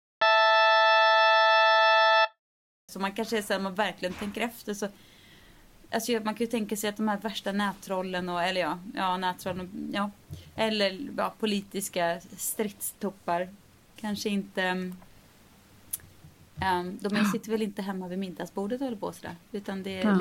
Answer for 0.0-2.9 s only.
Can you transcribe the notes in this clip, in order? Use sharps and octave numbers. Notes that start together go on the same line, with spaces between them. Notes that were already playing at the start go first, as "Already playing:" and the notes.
E5 A5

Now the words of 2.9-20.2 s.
Så man kanske är så här, man verkligen tänker efter så Alltså man kan ju tänka sig att de här värsta nättrollen och, eller ja, ja nättrollen, ja. Eller ja, politiska stridstoppar. Kanske inte... Um, de sitter väl inte hemma vid middagsbordet och håller på sådär. Utan det är Ja.